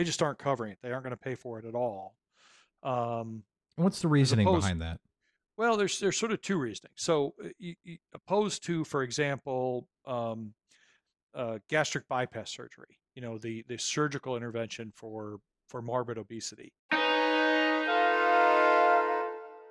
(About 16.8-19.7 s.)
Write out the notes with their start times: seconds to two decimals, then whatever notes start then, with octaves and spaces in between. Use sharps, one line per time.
16.92 D#4 B4 C#5 G#5
17.88 F4 A4 B4 F5